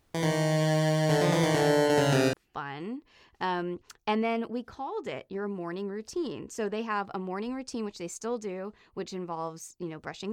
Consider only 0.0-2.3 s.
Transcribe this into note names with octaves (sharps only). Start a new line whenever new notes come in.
E3
D#3
D3
F3
E3
D#3
D3
D3
C#3
C3